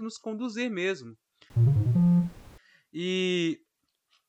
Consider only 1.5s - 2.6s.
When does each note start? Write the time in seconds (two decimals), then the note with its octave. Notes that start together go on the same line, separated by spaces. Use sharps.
1.56 A#2
1.66 C#3
1.75 G#2
1.85 B2
1.95 F3